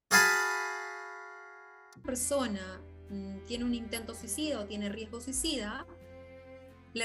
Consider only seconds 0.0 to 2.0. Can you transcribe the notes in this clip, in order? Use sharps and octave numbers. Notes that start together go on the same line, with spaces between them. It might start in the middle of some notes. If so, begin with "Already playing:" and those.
F#4 G#4 F5 G#5 A5 B5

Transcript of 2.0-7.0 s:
persona mm, tiene un intento suicida o tiene riesgo suicida, le